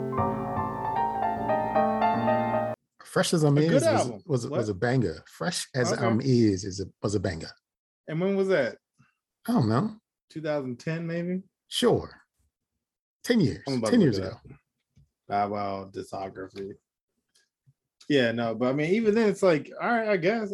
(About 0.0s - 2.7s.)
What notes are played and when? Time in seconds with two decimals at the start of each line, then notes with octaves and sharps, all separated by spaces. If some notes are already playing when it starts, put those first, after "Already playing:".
Already playing: C3 A3
0.12 C6
0.18 A1 A#5 D6
0.56 A1 A5 C6
0.85 A5
0.96 A3 G5 A#5
1.15 G5
1.22 F5 A5
1.36 A#1
1.49 D#5 G5
1.75 A3 D#5 G5
2.01 F5 A5
2.14 A#2
2.27 D#5 G5
2.53 D#5 G5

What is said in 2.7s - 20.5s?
Fresh Azimiz was, was, was a banger. Fresh as Okay. I'm is is a was a banger. And when was that? I don't know. 2010, maybe? Sure. 10 years. I'm about to 10 years ago. Bow Wow discography. Yeah, no, but I mean, even then, it's like, all right, I guess.